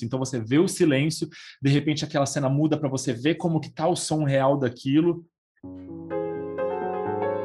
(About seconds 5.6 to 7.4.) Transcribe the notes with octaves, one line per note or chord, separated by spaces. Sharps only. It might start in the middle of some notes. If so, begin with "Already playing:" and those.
F#2
E3
E3 G#4 C5
F#2
F#3 G#4 C5
F#4 A4
F#3 F#4
G#4
G#2 F#4 A4
A4 C#5